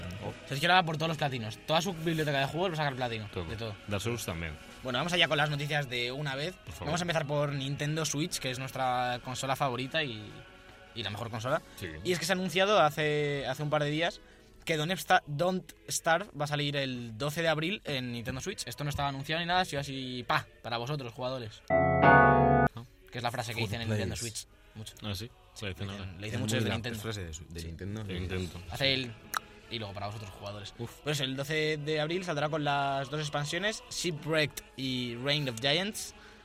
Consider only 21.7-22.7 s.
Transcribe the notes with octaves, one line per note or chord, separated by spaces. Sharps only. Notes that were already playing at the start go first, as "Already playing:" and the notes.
Already playing: F2 C#3 F3 E5 F#5
D2 C#3 F#3 B3